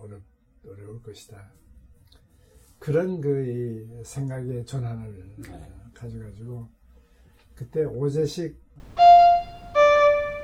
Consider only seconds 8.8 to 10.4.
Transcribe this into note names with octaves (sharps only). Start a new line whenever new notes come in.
F5
D5